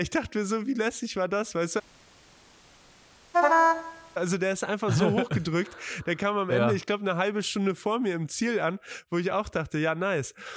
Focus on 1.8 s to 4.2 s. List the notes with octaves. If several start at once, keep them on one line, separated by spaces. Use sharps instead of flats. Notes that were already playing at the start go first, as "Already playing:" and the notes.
F4
D4
E4